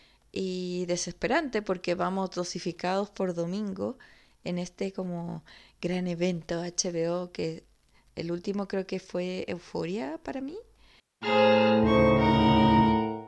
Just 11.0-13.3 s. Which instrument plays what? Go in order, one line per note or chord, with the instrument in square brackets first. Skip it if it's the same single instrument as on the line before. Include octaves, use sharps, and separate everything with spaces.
[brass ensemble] A2 [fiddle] G#4 C5 [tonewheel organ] A5 A#5 F6
[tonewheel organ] D2 C#3 D#4 [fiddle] C5 C#6
[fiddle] A#4 F#5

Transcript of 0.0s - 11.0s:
y desesperante porque vamos dosificados por domingo en este como gran evento HBO que el último creo que fue Euforia para mí.